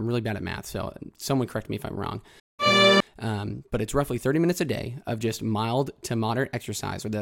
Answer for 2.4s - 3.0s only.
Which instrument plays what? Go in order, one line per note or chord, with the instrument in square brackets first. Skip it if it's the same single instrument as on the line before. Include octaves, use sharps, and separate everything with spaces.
[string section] A#2 G3 D5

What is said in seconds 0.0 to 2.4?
I'm really bad at math, so someone correct me if I'm wrong.